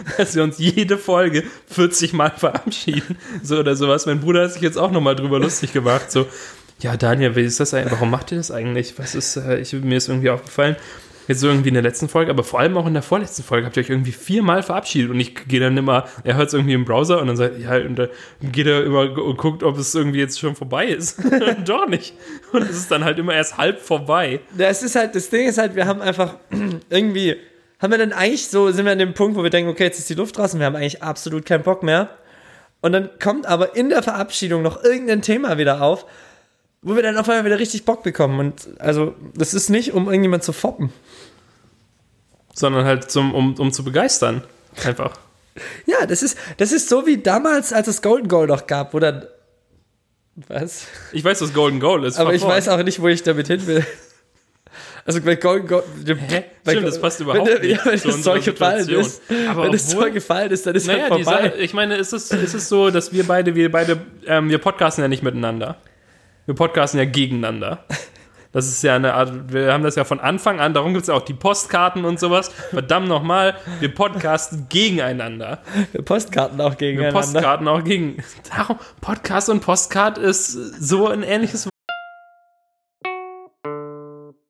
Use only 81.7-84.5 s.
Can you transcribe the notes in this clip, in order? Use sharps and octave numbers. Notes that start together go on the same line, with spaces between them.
F5
F#4
D3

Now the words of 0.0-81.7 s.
dass wir uns jede Folge 40 Mal verabschieden. So oder sowas. Mein Bruder hat sich jetzt auch nochmal drüber lustig gemacht. So, ja, Daniel, wie ist das eigentlich? Warum macht ihr das eigentlich? Was ist, äh, ich, mir ist irgendwie aufgefallen. Jetzt so irgendwie in der letzten Folge, aber vor allem auch in der vorletzten Folge habt ihr euch irgendwie viermal verabschiedet und ich gehe dann immer, er hört es irgendwie im Browser und dann sagt, ja, und dann geht er immer und guckt, ob es irgendwie jetzt schon vorbei ist. Doch nicht. Und es ist dann halt immer erst halb vorbei. Das ist halt, das Ding ist halt, wir haben einfach irgendwie, haben wir dann eigentlich so, sind wir an dem Punkt, wo wir denken, okay, jetzt ist die Luft draußen, wir haben eigentlich absolut keinen Bock mehr. Und dann kommt aber in der Verabschiedung noch irgendein Thema wieder auf, wo wir dann auf einmal wieder richtig Bock bekommen. Und also, das ist nicht, um irgendjemand zu foppen. Sondern halt zum, um, um zu begeistern. Einfach. Ja, das ist, das ist so wie damals, als es Golden Goal noch gab, wo dann. Was? Ich weiß, was Golden Goal ist. Aber ich weiß auch nicht, wo ich damit hin will. Also bei Golden Goal. Hä? Stimmt, das passt überhaupt wenn, nicht Ja, wenn unserer so gefallen ist. Aber wenn es so obwohl- gefallen ist, dann ist Naja, halt vorbei. Sache, ich meine, ist es, ist es so, dass wir beide, wir beide, ähm, wir podcasten ja nicht miteinander. Wir podcasten ja gegeneinander. Das ist ja eine Art, wir haben das ja von Anfang an, darum gibt es ja auch die Postkarten und sowas. Verdammt nochmal, wir podcasten gegeneinander. Postkarten auch Wir gegeneinander. Postkarten auch gegen. Darum, Podcast und Postkart ist so ein ähnliches